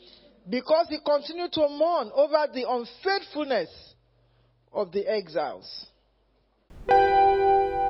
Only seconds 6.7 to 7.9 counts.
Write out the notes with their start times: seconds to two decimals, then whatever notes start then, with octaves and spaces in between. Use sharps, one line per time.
6.89 F4 G4 B4 G5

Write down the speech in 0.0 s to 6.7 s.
Because he continued to mourn over the unfaithfulness of the exiles.